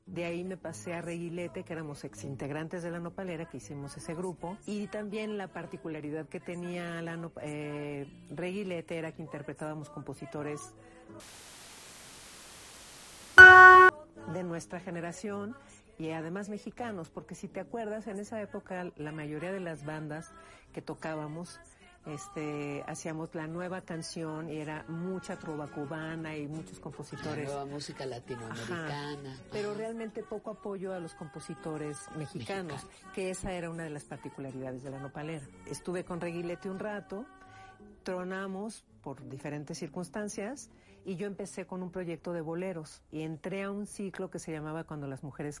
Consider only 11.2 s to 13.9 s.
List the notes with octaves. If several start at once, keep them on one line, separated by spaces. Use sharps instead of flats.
F#4 F#6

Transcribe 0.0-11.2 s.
De ahí me pasé a Reguilete, que éramos exintegrantes de la nopalera, que hicimos ese grupo. Y también la particularidad que tenía la Nop- eh, Reguilete era que interpretábamos compositores